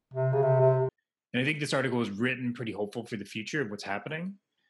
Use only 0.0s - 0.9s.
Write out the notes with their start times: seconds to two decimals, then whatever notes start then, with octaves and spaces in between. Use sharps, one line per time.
0.14 C3
0.33 C#3
0.43 C3
0.60 C3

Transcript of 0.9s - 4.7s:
And I think this article is written pretty hopeful for the future of what's happening.